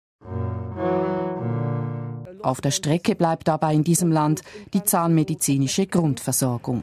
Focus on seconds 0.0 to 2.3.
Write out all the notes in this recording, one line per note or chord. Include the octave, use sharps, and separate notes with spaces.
F#2 A#2
E3 F#3
A#2 D3